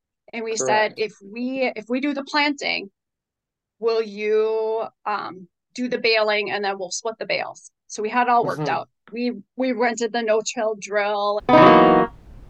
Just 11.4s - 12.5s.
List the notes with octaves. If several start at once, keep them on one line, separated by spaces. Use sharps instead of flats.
E3 F#3 A#3 B3 D#4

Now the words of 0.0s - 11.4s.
And we Correct. said, if we if we do the planting, will you um, do the baling and then we'll split the bales. So we had all worked mm-hmm. out. We we rented the no-till drill